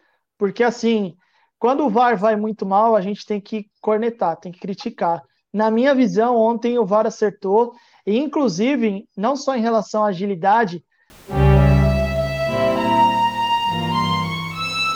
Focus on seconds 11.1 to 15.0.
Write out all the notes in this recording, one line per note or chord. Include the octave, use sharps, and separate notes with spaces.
C#2 C#3 G3 C#4 G4
E5
E5
A#2 G3 C4 E4
A#5
A#5
G2 E3 A#3 F4
C6
C#6
E6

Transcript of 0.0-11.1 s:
Porque, assim, quando o VAR vai muito mal, a gente tem que cornetar, tem que criticar. Na minha visão, ontem o VAR acertou, e inclusive, não só em relação à agilidade,